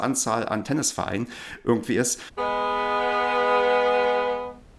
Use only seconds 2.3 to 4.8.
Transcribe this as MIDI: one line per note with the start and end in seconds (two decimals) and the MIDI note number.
2.38 4.59 56
2.38 4.59 59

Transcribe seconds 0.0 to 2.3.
Anzahl an Tennisvereinen irgendwie ist.